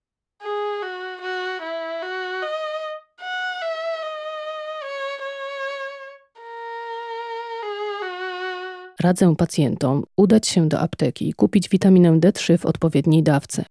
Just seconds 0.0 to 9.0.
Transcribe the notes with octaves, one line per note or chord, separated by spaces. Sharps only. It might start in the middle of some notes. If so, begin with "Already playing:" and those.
G#4
F#4
F#4
E4
F#4
D#5
F#5
E5
D#5
C#5
C#5
A#4
G#4
F#4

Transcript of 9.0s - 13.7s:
Radzę pacjentom udać się do apteki i kupić witaminę D3 w odpowiedniej dawce.